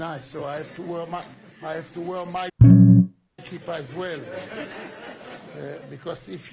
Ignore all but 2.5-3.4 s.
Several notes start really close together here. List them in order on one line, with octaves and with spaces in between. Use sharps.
A#2 C#4 F3 F#3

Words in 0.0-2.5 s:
nice. So I have to wear my I have to wear my